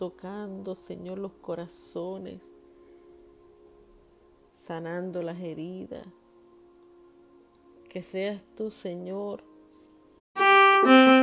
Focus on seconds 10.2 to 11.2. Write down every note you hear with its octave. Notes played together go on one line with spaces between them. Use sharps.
G4
C4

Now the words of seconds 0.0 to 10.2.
tocando, Señor, los corazones, sanando las heridas. Que seas tú, Señor,